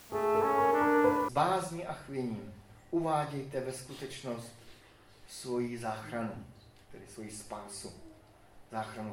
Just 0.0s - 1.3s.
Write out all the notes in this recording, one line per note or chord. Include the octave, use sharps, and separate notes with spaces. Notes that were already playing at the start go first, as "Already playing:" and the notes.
A3 G#4
A4
C#4
A#4
D4
A#4
B4